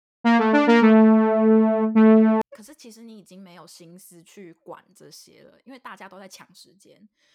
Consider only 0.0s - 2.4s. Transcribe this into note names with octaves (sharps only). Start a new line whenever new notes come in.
A#3
A3
D4
A#3
A3
A3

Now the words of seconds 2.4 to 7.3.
可是其实你已经没有心思去管这些了，因为大家都在抢时间。